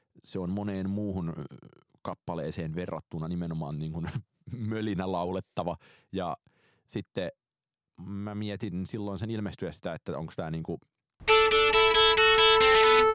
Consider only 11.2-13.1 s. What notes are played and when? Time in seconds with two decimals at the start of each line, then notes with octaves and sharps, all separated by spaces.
11.29 D4 A4
11.52 D4 A4
11.73 E4 A4
11.95 E4 A4
12.17 F#4 A4
12.39 E4
12.61 C4
12.75 A3
12.83 B3